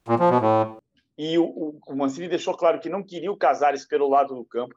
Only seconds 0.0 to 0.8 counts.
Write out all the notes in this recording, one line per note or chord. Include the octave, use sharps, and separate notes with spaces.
A#2
F3
B2
A2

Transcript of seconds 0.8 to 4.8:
E o, o, Mancini deixou claro que não queria o Casares pelo lado do campo,